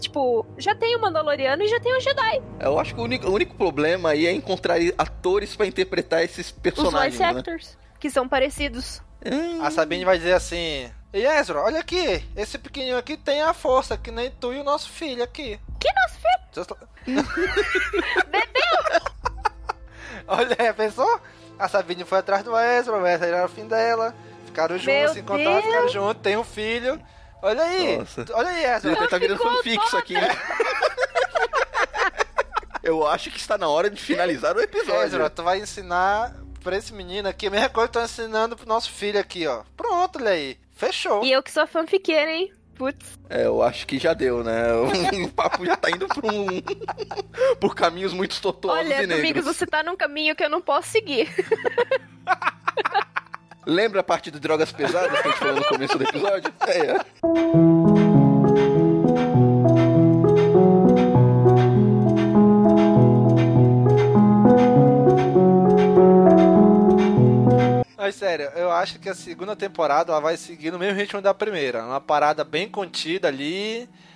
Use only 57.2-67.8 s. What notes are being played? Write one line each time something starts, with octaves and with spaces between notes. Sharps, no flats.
E4
E3
G#3
C#3
G#4
E3
B3
B2
E4
E3
G#4
F#3
B3
B2
F#4
G#3
E4
G#3
E4
B2
E4
B2
G#4
G#3
B3
C#3
F#4
F#3
G#4
F#3
E4
G#3
F#4
B2
B3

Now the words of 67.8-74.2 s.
Mas sério, eu acho que a segunda temporada ela vai seguir no mesmo ritmo da primeira. Uma parada bem contida ali,